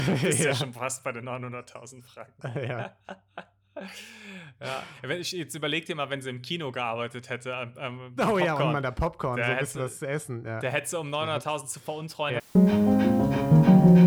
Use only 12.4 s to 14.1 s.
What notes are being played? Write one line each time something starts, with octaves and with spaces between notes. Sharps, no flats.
F#3 G#3
G#2
C4
A#2
C#3
C#3
D#3 A#3
D#3 F#3
F3 F#3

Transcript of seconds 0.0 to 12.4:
bist du ja Ja. schon fast bei den 900.000 Franken. ja. Ja, wenn ich jetzt überleg dir mal, wenn sie im Kino gearbeitet hätte. am- am Oh ja, und Popcorn, mal da Popcorn, so ein bisschen was zu essen. Ja, Der hätte sie, um 900.000 zu veruntreuen, Ja.